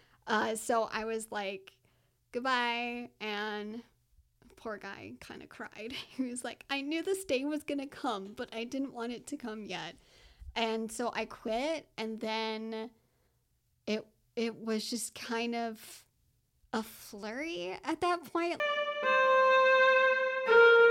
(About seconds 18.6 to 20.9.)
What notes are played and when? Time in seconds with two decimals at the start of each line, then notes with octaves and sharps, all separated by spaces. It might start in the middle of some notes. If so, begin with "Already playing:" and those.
Already playing: D5
19.04 C5
20.46 A#4